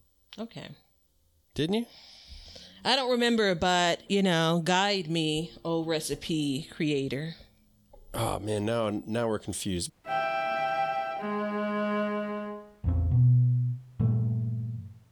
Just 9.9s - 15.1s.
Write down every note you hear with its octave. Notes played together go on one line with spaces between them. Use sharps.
E5 G5
G#3
A1 E2 C4
B2
G2 A#2 E3 A3